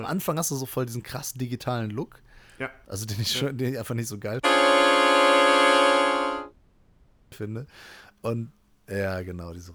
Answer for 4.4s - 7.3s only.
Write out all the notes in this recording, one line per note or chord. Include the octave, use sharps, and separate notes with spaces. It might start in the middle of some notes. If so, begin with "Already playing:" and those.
C#4 D4 F4 G#4 C5 C#5